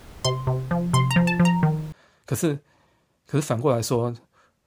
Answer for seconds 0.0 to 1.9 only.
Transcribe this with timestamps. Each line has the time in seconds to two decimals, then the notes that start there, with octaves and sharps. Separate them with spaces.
0.25 C3 C6
0.47 C3
0.71 F3
0.93 C3 C6
1.11 A#5
1.16 F3
1.27 A5
1.40 F3
1.45 A#5
1.63 D#3